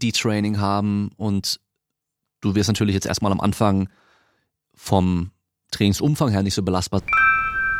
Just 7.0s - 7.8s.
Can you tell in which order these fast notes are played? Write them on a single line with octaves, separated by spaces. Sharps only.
D7 E6 G6